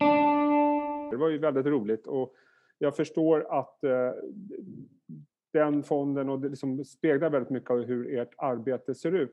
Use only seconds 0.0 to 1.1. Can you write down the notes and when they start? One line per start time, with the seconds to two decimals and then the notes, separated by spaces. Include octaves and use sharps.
0.01 D4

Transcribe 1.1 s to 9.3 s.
Det var ju väldigt roligt och jag förstår att den fonden och det liksom speglar väldigt mycket av hur ert arbete ser ut.